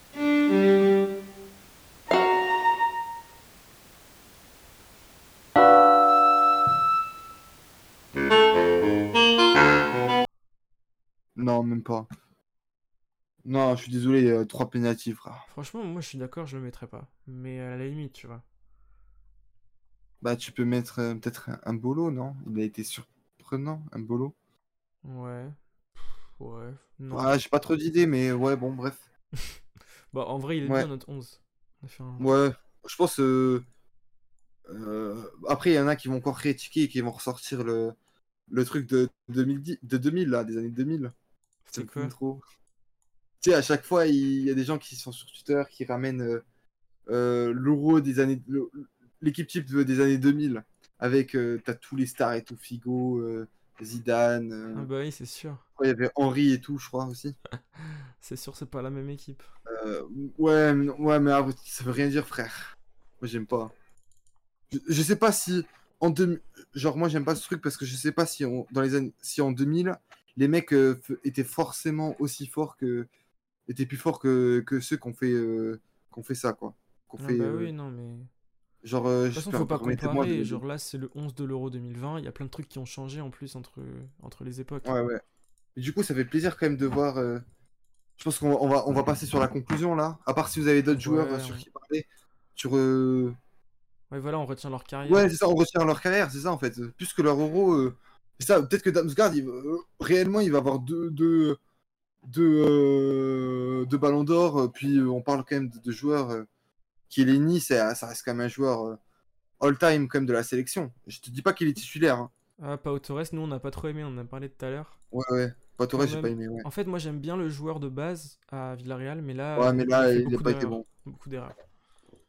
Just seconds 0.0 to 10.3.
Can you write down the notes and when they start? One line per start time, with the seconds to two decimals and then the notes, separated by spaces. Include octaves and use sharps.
0.16 D4
0.52 G3
2.11 F#4 F5 A#5
5.56 D4 F#4 B4 F5 E6
8.15 C#2
8.30 A3
8.54 F2
8.81 G#2
9.14 A#3
9.38 F4
9.54 D2
9.92 B2
10.08 B3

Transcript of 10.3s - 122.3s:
Non, même pas. Non, je suis désolé, euh, trois frère. Franchement, moi je suis d'accord, je le mettrais pas. Mais à la limite, tu vois. Bah, tu peux mettre euh, peut-être un, un bolo, non? Il a été surprenant, un bolo. Ouais. Pff, Ouais. Non. Ah, j'ai pas trop d'idées, mais ouais, bon, bref. Bah, en vrai, il est Ouais. bien notre 11. On a fait un- Ouais, je pense. euh, euh, Après, il y en a qui vont encore critiquer et qui vont ressortir le, le truc de 2010, de 2000, là, des années 2000. C'est quoi? trop. Tu sais, à chaque fois, il y a des gens qui sont sur Twitter qui ramènent euh, euh, l'euro des années. L'équipe type de- des années 2000. Avec. euh, T'as tous les stars et tout, Figo, euh, Zidane. Ah bah oui, c'est sûr. il y avait Henry et tout, je crois aussi. C'est sûr, c'est pas la même équipe. Euh, ouais, mais, ouais, mais ça veut rien dire, frère. Moi, j'aime pas. Je, je sais pas si en deux, genre moi, j'aime pas ce truc parce que je sais pas si on, dans les années, si en 2000, les mecs euh, étaient forcément aussi forts que, étaient plus forts que, que ceux qu'on fait, euh, qu'on fait ça, quoi. Qu'on Ah fait, bah euh, oui, non, mais. genre. euh, De toute façon, faut pas comparer. de- Genre là, c'est le 11 de l'Euro 2020. Il y a plein de trucs qui ont changé en plus entre, entre les époques. Ouais, ouais. Mais du coup, ça fait plaisir quand même de voir. euh, Je pense qu'on va, on va, passer sur la conclusion là. À part si vous avez d'autres joueurs Ouais, sur qui parler. Sur. euh, Ouais, voilà, on retient leur carrière. Ouais, c'est ça, on retient leur carrière, c'est ça en fait. Plus que leur euro. euh, ça, peut-être que Damsgaard, il réellement, il va avoir deux, deux, deux, euh, deux ballons d'or. euh, Puis euh, on parle quand même de, de joueurs. Euh, Chiellini, ça, ça reste quand même un joueur all-time quand même de la sélection. Je te dis pas qu'il est titulaire. Hein. Ah, Pau Torres, nous on n'a pas trop aimé, on en a parlé tout à l'heure. Ouais, ouais. Pas Torres, j'ai pas aimé. Ouais, En fait, moi j'aime bien le joueur de base à Villarreal, mais là. ouais mais là, il a beaucoup pas été d'erreurs. bon. Beaucoup d'erreurs.